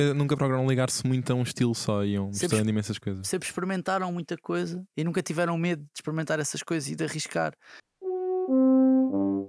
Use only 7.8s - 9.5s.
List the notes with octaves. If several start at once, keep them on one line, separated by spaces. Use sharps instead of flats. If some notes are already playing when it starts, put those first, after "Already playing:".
F#4
C4
G2